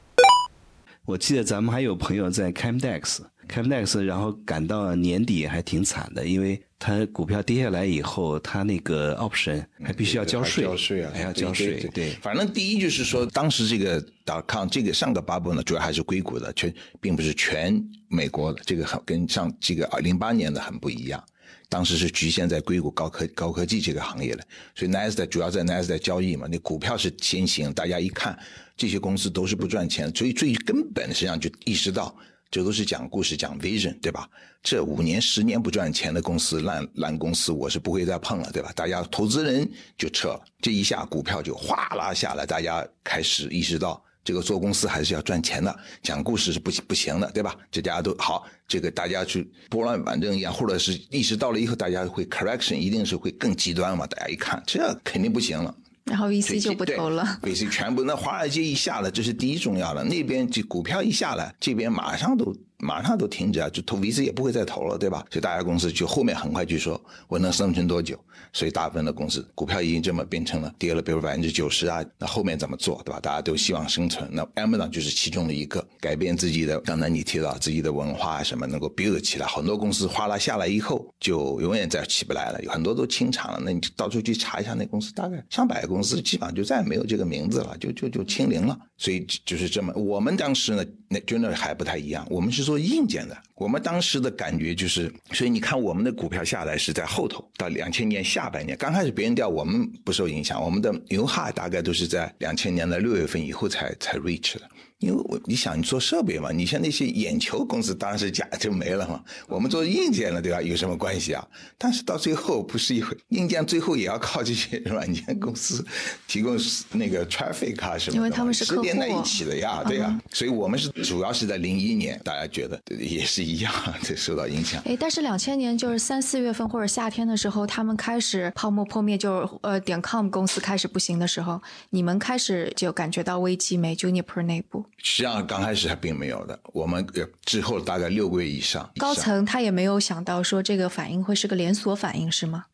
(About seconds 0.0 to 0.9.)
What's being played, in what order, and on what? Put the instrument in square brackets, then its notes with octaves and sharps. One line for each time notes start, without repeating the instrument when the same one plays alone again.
[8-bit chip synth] B4
G5
B5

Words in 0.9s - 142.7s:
我记得咱们还有朋友在 Camdex，Camdex，然后赶到年底还挺惨的，因为他股票跌下来以后，他那个 option 还必须要交税，还交税啊，还要交税，对对。反正第一就是说，当时这个 dot com 这个上个 bubble 呢，主要还是硅谷的，全并不是全美国的，这个很跟上这个零八年的很不一样。当时是局限在硅谷高科高科技这个行业的，所以 NASDAQ 主要在 NASDAQ 交易嘛，那股票是先行，大家一看 这些公司都是不赚钱，所以最根本实际上就意识到。这都是讲故事、讲 vision，对吧？这五年、十年不赚钱的公司、烂烂公司，我是不会再碰了，对吧？大家投资人就撤了，这一下股票就哗啦下来，大家开始意识到这个做公司还是要赚钱的，讲故事是不不行的，对吧？这大家都好，这个大家去拨乱反正一样，或者是意识到了以后，大家会 correction，一定是会更极端嘛？大家一看，这肯定不行了。然后 VC 就不投了。，VC 全部那华尔街一下来，这是第一重要的。那边这股票一下来，这边马上都马上都停止啊，就投 VC 也不会再投了，对吧？所以大家公司就后面很快就说我能生存多久？所以大部分的公司股票已经这么变成了跌了，比如百分之九十啊，那后面怎么做，对吧？大家都希望生存。那 Amazon 就是其中的一个，改变自己的，刚才你提到自己的文化什么能够 build 起来，很多公司哗啦下来以后就永远再起不来了，有很多都清场了。那你到处去查一下，那公司大概上百个公司，基本上就再也没有这个名字了，就就就清零了。所以就是这么，我们当时呢，那 j o u r n a l 还不太一样，我们是做硬件的。我们当时的感觉就是，所以你看我们的股票下来是在后头，到两千年下半年，刚开始别人掉，我们不受影响，我们的牛哈大概都是在两千年的六月份以后才才 reach 的。因为我你想你做设备嘛，你像那些眼球公司当然是假就没了嘛。我们做硬件了，对吧？有什么关系啊？但是到最后不是一回，硬件最后也要靠这些软件公司提供 那个 traffic 啊什么的，因为他们是连在一起的呀，对呀。所以我们是主要是在零一年，大家觉得也是一样，这受到影响。哎，但是两千年就是三四月份或者夏天的时候，他们开始泡沫破灭，就是呃点 com 公司开始不行的时候，你们开始就感觉到危机没？Juniper 内部实际上刚开始还并没有的，我们呃之后大概六个月以上，高层他也没有想到说这个反应会是个连锁反应，是吗？